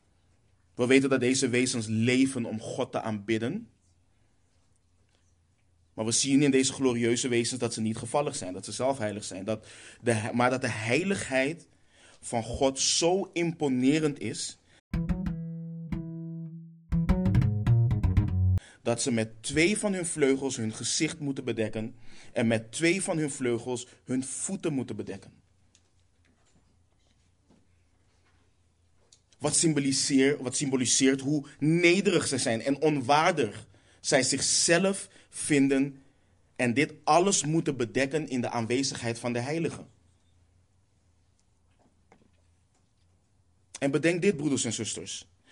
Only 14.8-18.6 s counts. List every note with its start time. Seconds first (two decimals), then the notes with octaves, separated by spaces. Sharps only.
14.94 E3
15.09 F#3
15.26 E3
15.92 E3
16.92 E3
17.09 F#3
17.25 G#2
17.35 A#2
17.41 G#2
17.66 A#2
17.91 G#2
18.03 F#2
18.17 G#2
18.28 F#2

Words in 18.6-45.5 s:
dat ze met twee van hun vleugels hun gezicht moeten bedekken en met twee van hun vleugels hun voeten moeten bedekken. Wat symboliseert, wat symboliseert hoe nederig ze zijn en onwaardig zij zichzelf vinden en dit alles moeten bedekken in de aanwezigheid van de Heilige. En bedenk dit, broeders en zusters.